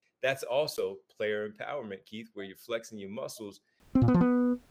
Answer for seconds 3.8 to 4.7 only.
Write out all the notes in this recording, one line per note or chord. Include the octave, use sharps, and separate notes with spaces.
C4
A#2
B3
F3
B3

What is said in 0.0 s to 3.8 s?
that's also player empowerment, Keith, where you're flexing your muscles